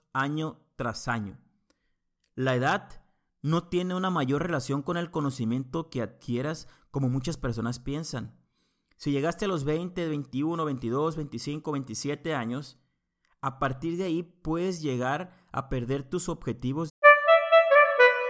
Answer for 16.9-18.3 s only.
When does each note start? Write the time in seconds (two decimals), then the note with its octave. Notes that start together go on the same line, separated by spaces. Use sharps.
17.04 D5
17.28 E5
17.52 E5
17.71 C#5
17.75 D5
17.99 B4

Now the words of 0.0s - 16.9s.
año tras año. La edad no tiene una mayor relación con el conocimiento que adquieras como muchas personas piensan. Si llegaste a los 20, 21, 22, 25, 27 años, a partir de ahí puedes llegar a perder tus objetivos